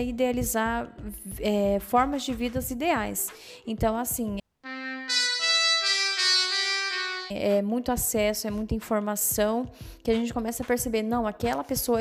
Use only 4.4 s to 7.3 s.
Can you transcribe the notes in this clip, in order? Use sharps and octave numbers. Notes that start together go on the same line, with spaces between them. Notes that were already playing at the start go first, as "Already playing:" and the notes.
C4
B4
E5
G4
F#4
G4
F#4